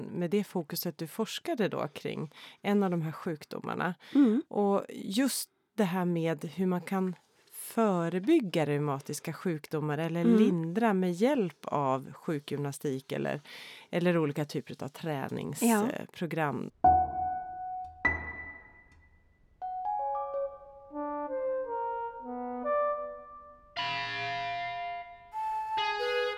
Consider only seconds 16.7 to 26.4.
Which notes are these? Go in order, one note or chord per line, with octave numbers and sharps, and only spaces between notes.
F#5
B6
F#5
G#5
C#5
D6
C#5
D4
C5
A#4
B3
D5
F5 B5
A5
G#4
B4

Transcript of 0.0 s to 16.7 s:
med det fokuset du forskade då kring en av de här sjukdomarna. Mm. Och just det här med hur man kan förebygga reumatiska sjukdomar eller mm. lindra med hjälp av sjukgymnastik eller, eller olika typer av träningsprogram.